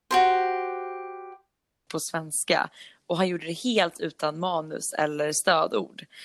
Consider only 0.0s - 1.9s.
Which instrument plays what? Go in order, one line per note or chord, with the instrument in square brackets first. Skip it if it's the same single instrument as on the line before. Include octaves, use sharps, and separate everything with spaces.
[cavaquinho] F#4 G4 C5